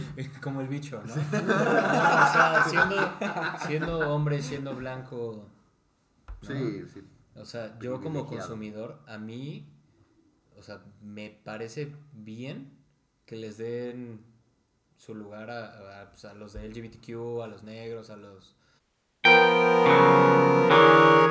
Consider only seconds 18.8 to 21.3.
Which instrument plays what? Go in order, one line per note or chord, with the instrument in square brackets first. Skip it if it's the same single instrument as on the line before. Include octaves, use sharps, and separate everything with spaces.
[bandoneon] F3 B3 A#4 [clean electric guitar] G5
[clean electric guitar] C#3 F#3
[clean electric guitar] D3 E3 [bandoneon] G#4 A#4 C#5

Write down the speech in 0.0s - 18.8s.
como el bicho, ¿no? o sea, siendo, siendo hombre, siendo blanco, ¿no? Sí, sí. O sea, yo como consumidor, a mí, o sea, me parece bien que les den su lugar a, a, pues, a los de LGBTQ, a los negros, a los